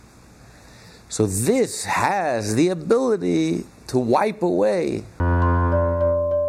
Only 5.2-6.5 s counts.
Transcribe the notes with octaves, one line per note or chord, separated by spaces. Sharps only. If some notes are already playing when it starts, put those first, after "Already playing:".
Already playing: F2
C6
D5
D5
D5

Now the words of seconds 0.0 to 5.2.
So this has the ability to wipe away